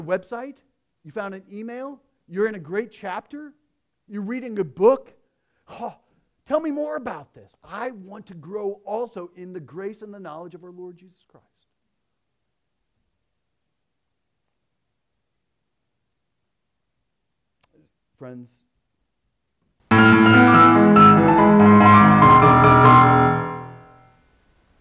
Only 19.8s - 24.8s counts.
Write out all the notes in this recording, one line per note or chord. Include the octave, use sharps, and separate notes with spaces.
A2
F6
A2
F6
B3
D6
E3 E6
G#3
G#1 E6
E3
A5
G#3 B5
G#2
C6
G#2
C6
D6
G#1
E1 C6
E1 D6
E1 D6
E1 C6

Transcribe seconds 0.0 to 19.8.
a website? You found an email? You're in a great chapter? You're reading a book? Oh, Tell me more about this. I want to grow also in the grace and the knowledge of our Lord Jesus Christ. Friends,